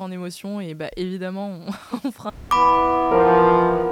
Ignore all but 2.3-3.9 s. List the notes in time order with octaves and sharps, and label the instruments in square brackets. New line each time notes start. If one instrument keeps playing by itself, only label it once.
[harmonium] E3 B3 [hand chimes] B5 D6
[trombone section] F3 [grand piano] A#4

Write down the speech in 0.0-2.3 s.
en émotion et bah évidemment on, fera